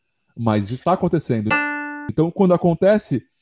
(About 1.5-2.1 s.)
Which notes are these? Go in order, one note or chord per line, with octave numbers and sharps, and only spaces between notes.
D4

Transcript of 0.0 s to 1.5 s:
mas está acontecendo.